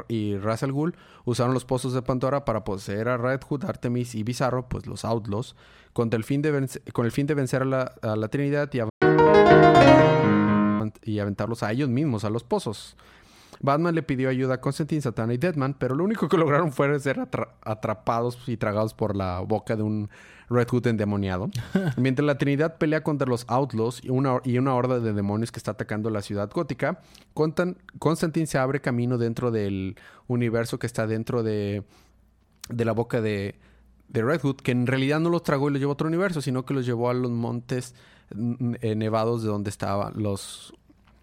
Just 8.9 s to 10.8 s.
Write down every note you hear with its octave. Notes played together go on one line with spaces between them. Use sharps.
D#3 F#4
A#4
G#3
G#4
F4
D#3 F#4
F4
C3 F4
C#4
D#4
D#3
G#2
G#2